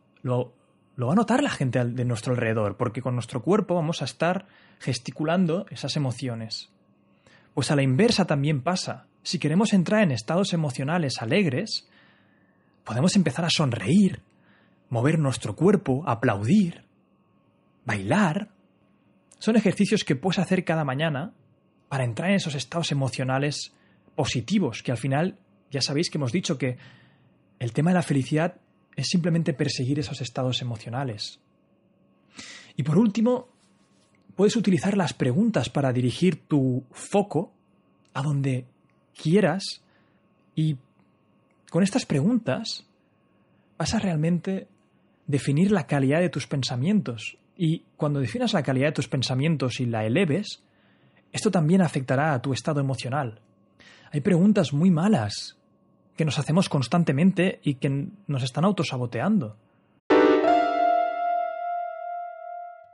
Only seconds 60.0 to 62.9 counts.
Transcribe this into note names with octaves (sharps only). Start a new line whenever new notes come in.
D4 D#4 F#4 G4 A4 B4
E5 F5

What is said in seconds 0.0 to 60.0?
lo, lo va a notar la gente de nuestro alrededor, porque con nuestro cuerpo vamos a estar gesticulando esas emociones. Pues a la inversa también pasa. Si queremos entrar en estados emocionales alegres, podemos empezar a sonreír, mover nuestro cuerpo, aplaudir, bailar. Son ejercicios que puedes hacer cada mañana para entrar en esos estados emocionales positivos, que al final ya sabéis que hemos dicho que el tema de la felicidad es simplemente perseguir esos estados emocionales. Y por último, puedes utilizar las preguntas para dirigir tu foco a donde quieras y con estas preguntas vas a realmente definir la calidad de tus pensamientos. Y cuando definas la calidad de tus pensamientos y la eleves, esto también afectará a tu estado emocional. Hay preguntas muy malas que nos hacemos constantemente y que nos están autosaboteando.